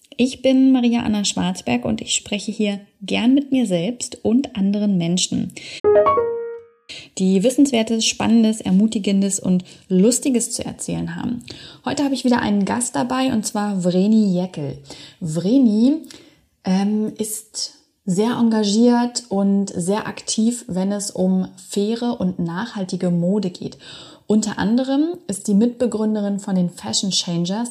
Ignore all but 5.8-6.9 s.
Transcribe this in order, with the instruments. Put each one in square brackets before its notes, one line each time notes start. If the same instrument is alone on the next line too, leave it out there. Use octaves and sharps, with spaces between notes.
[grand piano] G#4
D#5
C#6
A#4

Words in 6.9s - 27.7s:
die Wissenswertes, Spannendes, Ermutigendes und Lustiges zu erzählen haben. Heute habe ich wieder einen Gast dabei und zwar Vreni Jeckel. Vreni ähm, ist sehr engagiert und sehr aktiv, wenn es um faire und nachhaltige Mode geht. Unter anderem ist die Mitbegründerin von den Fashion Changers.